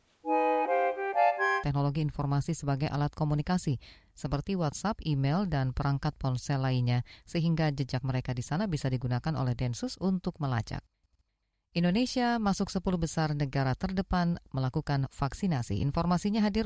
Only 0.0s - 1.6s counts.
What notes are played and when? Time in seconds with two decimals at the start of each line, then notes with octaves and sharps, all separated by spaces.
0.25 D#4 B4 G#5
0.67 G4 C5 F5
0.95 G4
1.14 D5 F5 G#5 A5
1.38 G4 C6 G#6